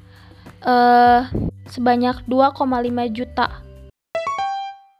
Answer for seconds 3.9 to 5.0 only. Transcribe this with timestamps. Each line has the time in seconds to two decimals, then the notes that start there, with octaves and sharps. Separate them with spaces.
4.15 E5
4.27 C#6
4.38 G5